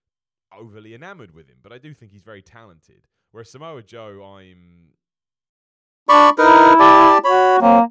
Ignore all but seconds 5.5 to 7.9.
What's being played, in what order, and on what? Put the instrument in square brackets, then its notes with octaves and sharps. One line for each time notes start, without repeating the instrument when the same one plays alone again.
[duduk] D4 [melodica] D5 B5 C#6
[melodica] D#4 A#4 B4 [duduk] E4
[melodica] G4 D5 A5
[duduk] F#4 [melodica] C#5 B5
[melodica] F#3 C4 [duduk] A#3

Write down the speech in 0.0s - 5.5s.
overly enamored with him, but I do think he's very talented. Whereas Samoa Joe, I'm,